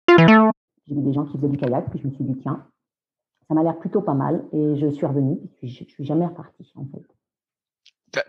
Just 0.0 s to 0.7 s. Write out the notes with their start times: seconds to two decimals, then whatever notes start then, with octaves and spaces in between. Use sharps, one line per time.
0.08 F4
0.18 E3
0.28 A3